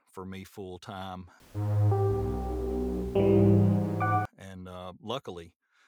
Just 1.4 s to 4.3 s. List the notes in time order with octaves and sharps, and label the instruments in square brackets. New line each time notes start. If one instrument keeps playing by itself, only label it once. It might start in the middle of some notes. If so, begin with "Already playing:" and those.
[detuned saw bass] G#2
[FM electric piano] G4
[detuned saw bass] B1
[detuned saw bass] G#2 [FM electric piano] E3 G3
[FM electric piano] F#5 D6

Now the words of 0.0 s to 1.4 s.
for me full time.